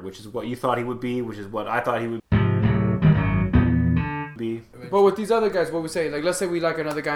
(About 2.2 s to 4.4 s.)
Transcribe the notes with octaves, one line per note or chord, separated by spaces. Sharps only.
G#2 C3 F3
D1 A2 C3 F#3
A2 D#3 F#3 G3
G#1 F#2 E3 F#3
A#1 E2 B3
D3